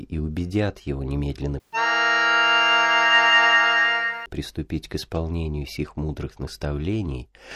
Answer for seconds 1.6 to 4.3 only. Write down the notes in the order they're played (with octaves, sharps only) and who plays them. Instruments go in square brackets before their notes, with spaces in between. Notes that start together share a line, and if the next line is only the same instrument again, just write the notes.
[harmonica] E3 A#3 A#5